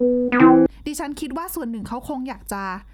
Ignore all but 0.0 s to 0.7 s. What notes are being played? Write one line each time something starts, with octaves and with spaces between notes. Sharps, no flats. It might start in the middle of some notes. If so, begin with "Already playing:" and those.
Already playing: B3
B3
E3 C4